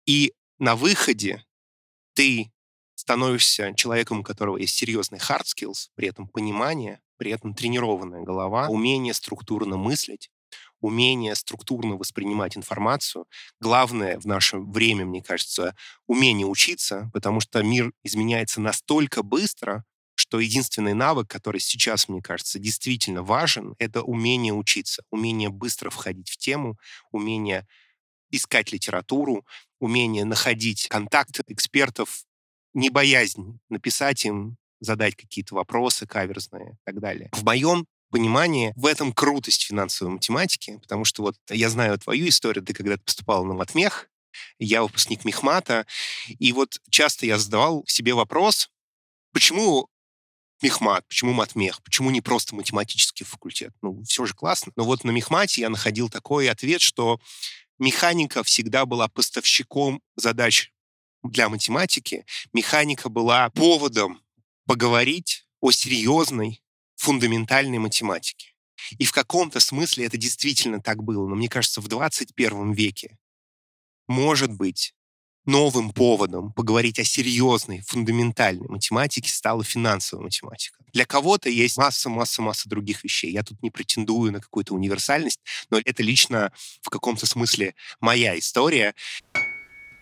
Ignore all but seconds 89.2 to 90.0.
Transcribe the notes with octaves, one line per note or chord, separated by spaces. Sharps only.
C#7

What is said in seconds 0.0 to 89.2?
И на выходе ты становишься человеком, у которого есть серьезный hard skills, при этом понимание, при этом тренированная голова, умение структурно мыслить, умение структурно воспринимать информацию. Главное в наше время, мне кажется, умение учиться, потому что мир изменяется настолько быстро, что единственный навык, который сейчас, мне кажется, действительно важен, это умение учиться, умение быстро входить в тему, умение искать литературу, умение находить контакты экспертов, не боязнь написать им, задать какие-то вопросы каверзные и так далее. В моем понимании в этом крутость финансовой математики, потому что вот я знаю твою историю, ты когда-то поступал на матмех, я выпускник Мехмата, и вот часто я задавал себе вопрос, почему Мехмат, почему матмех, почему не просто математический факультет? Ну, все же классно. Но вот на Мехмате я находил такой ответ, что механика всегда была поставщиком задач для математики. Механика была поводом поговорить о серьезной, фундаментальной математике. И в каком-то смысле это действительно так было. Но мне кажется, в 21 веке, может быть, новым поводом поговорить о серьезной, фундаментальной математике стала финансовая математика. Для кого-то есть масса-масса-масса других вещей. Я тут не претендую на какую-то универсальность, но это лично в каком-то смысле моя история.